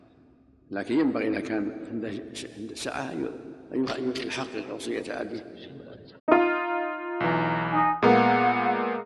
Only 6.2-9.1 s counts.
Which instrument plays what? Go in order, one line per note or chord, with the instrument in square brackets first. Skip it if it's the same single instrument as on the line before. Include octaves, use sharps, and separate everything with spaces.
[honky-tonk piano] D#4 F4
[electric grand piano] B1 E3 [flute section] A#5
[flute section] D#4 G#5
[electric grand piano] A#2 B3 [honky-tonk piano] G#3 A#3 [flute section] F#5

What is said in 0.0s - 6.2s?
لكن ينبغي إذا كان عنده عنده سعة أن يحقق وصية أبيه.